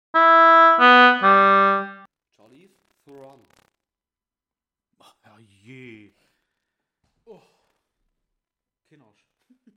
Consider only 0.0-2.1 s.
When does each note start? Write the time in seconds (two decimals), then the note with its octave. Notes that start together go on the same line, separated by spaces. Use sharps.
0.15 E4
0.80 B3
1.23 G3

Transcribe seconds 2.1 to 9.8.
Charlie Theron. Oh, herrje. Oh. Kindersch.